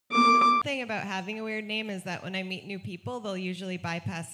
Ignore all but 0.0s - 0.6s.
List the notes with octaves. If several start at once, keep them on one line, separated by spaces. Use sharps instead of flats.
D6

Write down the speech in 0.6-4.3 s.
thing about having a weird name is that when I meet new people, they'll usually bypass